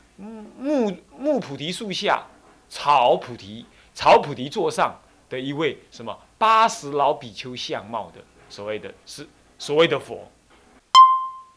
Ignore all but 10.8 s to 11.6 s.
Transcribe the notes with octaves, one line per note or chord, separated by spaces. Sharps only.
C6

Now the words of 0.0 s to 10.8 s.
木木木菩提树下。草菩提，草菩提座上的一位什么八十老比丘相貌的所谓的是所谓的佛，